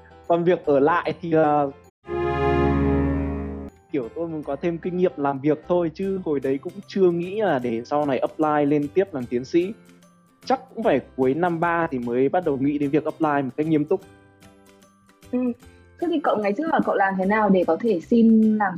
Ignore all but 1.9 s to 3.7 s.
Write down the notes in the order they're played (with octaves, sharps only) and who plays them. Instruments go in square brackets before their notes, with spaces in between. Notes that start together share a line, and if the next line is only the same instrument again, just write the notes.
[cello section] D#2 C#3 G#3 F4 G#4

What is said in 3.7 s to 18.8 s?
kiểu tôi muốn có thêm kinh nghiệm làm việc thôi chứ hồi đấy cũng chưa nghĩ là để sau này apply lên tiếp làm tiến sĩ chắc cũng phải cuối năm ba thì mới bắt đầu nghĩ đến việc apply một cách nghiêm túc. Ừ. thế thì cậu ngày trước là cậu làm thế nào để có thể xin làm